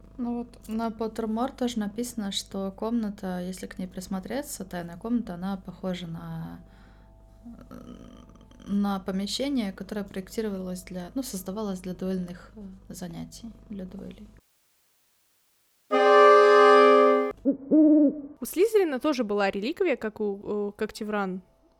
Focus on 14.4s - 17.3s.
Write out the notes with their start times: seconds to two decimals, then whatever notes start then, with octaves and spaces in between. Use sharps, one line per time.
15.93 C4 G#4 D5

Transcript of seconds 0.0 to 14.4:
Ну вот на Поттермор тоже написано, что комната, если к ней присмотреться, тайная комната, она похожа на на помещение, которое проектировалось для, ну, создавалось для дуэльных э, занятий, для дуэлей.